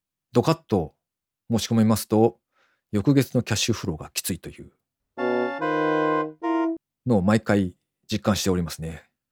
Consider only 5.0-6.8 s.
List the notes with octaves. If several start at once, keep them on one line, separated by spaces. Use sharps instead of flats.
B2 C#4 F5 A5
D#3 F4 B4 C5
E4 F4 A#4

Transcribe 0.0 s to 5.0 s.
ドカッと申し込めますと、翌月のキャッシュフローがきついという